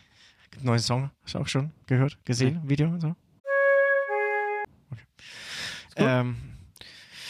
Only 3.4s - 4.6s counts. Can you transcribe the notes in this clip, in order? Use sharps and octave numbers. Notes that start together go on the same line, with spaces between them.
C#5
G#4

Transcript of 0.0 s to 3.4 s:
Gibt einen neuen Song, hast du auch schon gehört, gesehen, Video und so?